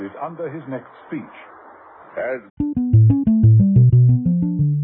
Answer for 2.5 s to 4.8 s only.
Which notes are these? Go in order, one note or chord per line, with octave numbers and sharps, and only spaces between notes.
D4
B3
A2
C#4
A3
A2
G3
B2
B2
B3
F3
D4
D3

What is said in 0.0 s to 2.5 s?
it under his next speech. As